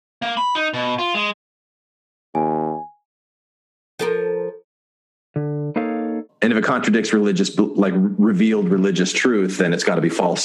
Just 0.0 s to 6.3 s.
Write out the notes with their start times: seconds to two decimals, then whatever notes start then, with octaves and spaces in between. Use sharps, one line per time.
0.22 A#3
0.37 B5
0.55 D#4
0.74 B2
0.98 F4
1.15 G#3
2.35 D#2 G#5
3.99 F3 A4 A#4
5.36 D3
5.76 A#3 D#4 A4 C#5 F5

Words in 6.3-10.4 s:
And if it contradicts religious, like revealed religious truth, then it's got to be false